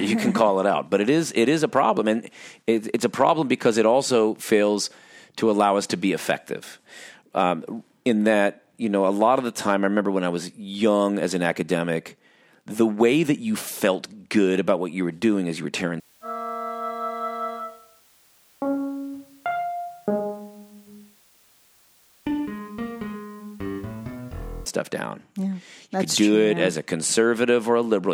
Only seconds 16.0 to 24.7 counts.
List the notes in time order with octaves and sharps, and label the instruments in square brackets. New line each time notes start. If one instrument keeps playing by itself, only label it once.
[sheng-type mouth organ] A#3 [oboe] E5
[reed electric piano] C#4
F5
G#3
[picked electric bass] D4
G#3
A#3
G#3
G2
A2
B2
E1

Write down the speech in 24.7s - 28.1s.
stuff down. Yeah, you could do true, it yeah. as a conservative or a liberal.